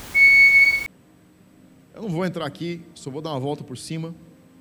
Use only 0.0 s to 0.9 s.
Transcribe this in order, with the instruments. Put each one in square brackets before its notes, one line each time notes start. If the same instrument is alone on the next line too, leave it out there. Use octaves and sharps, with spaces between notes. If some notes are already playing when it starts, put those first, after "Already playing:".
[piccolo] C#7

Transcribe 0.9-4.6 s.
Eu não vou entrar aqui, só vou dar uma volta por cima,